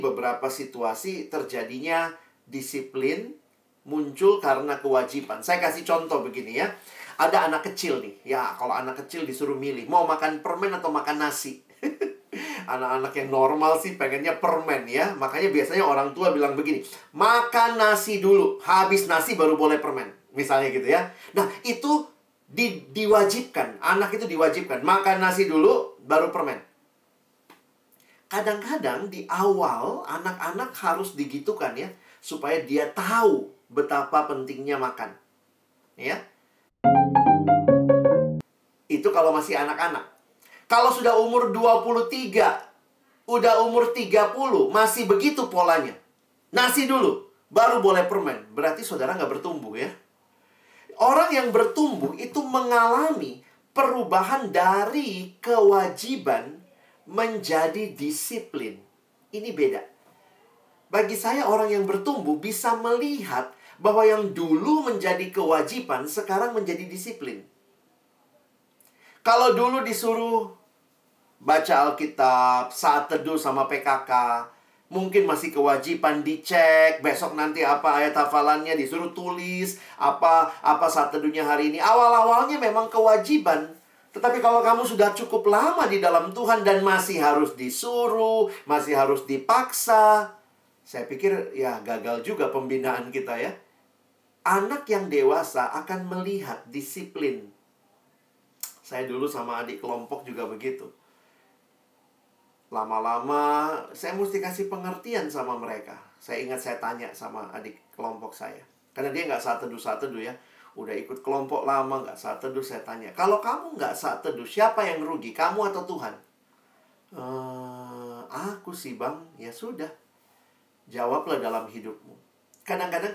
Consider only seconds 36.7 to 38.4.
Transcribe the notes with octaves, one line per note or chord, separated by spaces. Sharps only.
F2 C#3 F5
G5
G#5
G2 D#3 G5
F5
C#2 C#3 C#5
C#5
C#5
D#3 C5
D#2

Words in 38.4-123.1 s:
Itu kalau masih anak-anak. Kalau sudah umur 23, udah umur 30 masih begitu polanya. Nasi dulu, baru boleh permen. Berarti saudara nggak bertumbuh ya. Orang yang bertumbuh itu mengalami perubahan dari kewajiban menjadi disiplin. Ini beda. Bagi saya orang yang bertumbuh bisa melihat bahwa yang dulu menjadi kewajiban sekarang menjadi disiplin. Kalau dulu disuruh baca Alkitab, saat teduh sama PKK, mungkin masih kewajiban dicek besok nanti apa ayat hafalannya disuruh tulis apa apa saat teduhnya hari ini. Awal-awalnya memang kewajiban. Tetapi kalau kamu sudah cukup lama di dalam Tuhan dan masih harus disuruh masih harus dipaksa saya pikir ya gagal juga pembinaan kita ya. Anak yang dewasa akan melihat disiplin. Saya dulu sama adik kelompok juga begitu lama-lama saya mesti kasih pengertian sama mereka. Saya ingat saya tanya sama adik kelompok saya. Karena dia nggak saat teduh saat teduh ya. Udah ikut kelompok lama nggak saat teduh saya tanya. Kalau kamu nggak saat teduh siapa yang rugi? Kamu atau Tuhan? Ehm, aku sih bang. Ya sudah. Jawablah dalam hidupmu. Kadang-kadang